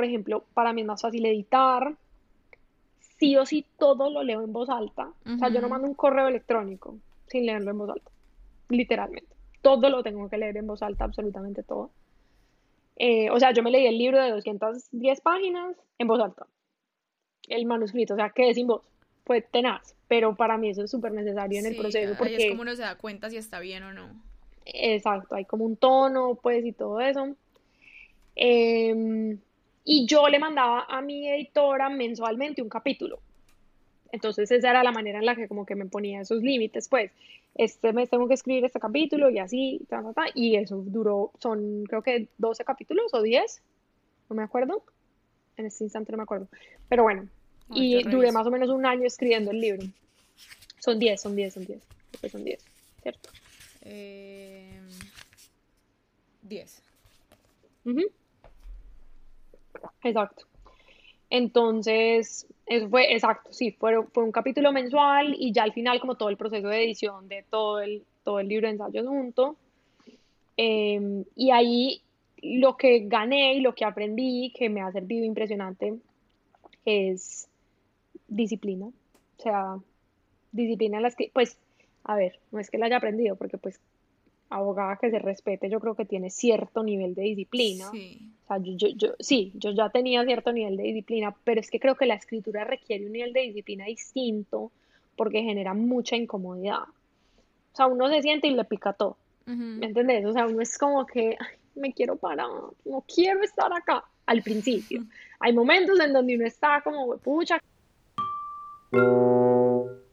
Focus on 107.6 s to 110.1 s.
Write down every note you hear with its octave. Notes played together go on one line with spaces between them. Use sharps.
D6
B2 G4 B4 F6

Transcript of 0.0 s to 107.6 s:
ejemplo, para mí es más fácil editar. Sí o sí todo lo leo en voz alta. O sea, yo no mando un correo electrónico sin leerlo en voz alta, literalmente todo lo tengo que leer en voz alta, absolutamente todo. Eh, o sea, yo me leí el libro de 210 páginas en voz alta, el manuscrito, o sea, quedé sin voz, fue tenaz, pero para mí eso es súper necesario en el proceso. Porque es como uno se da cuenta si está bien o no. Exacto, hay como un tono, pues, y todo eso. Em, y yo le mandaba a mi editora mensualmente un capítulo. Entonces esa era la manera en la que como que me ponía esos límites, pues este mes tengo que escribir este capítulo y así, y eso duró, son creo que 12 capítulos o 10, no me acuerdo, en este instante no me acuerdo, pero bueno, y duré más o menos un año escribiendo el libro. Son 10, son 10, son 10, creo que son 10, ¿cierto? 10. Em, Exacto. Entonces, eso fue exacto, sí, fue, fue un capítulo mensual y ya al final como todo el proceso de edición de todo el, todo el libro de ensayos junto. Em, y ahí lo que gané y lo que aprendí, que me ha servido impresionante, es disciplina. O sea, disciplina en las que, pues, a ver, no es que la haya aprendido, porque pues abogada que se respete, yo creo que tiene cierto nivel de disciplina. Sí. Sea, yo, yo, sí, yo ya tenía cierto nivel de disciplina, pero es que creo que la escritura requiere un nivel de disciplina distinto porque genera mucha incomodidad. O sea, uno se siente y le pica todo. ¿Me entendés? O sea, uno es como que me quiero parar, no quiero estar acá al principio. Hay momentos en donde uno está como, pucha,